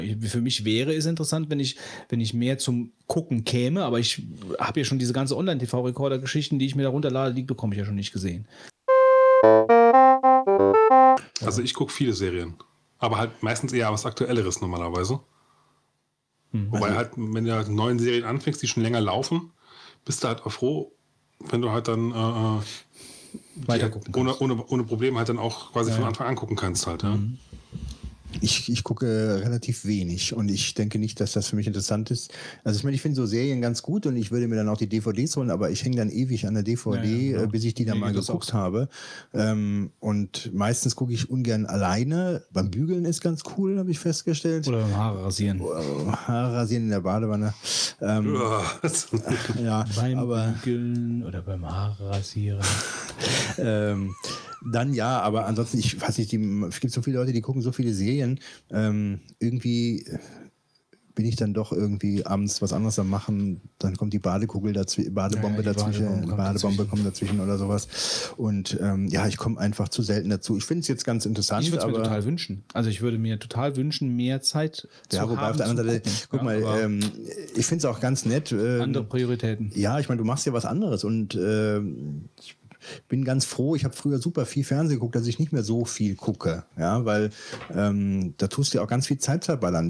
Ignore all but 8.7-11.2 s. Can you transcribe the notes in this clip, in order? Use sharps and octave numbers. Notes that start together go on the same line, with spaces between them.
C5
A2
A#3
C4
C4
G3
G2
A4
C4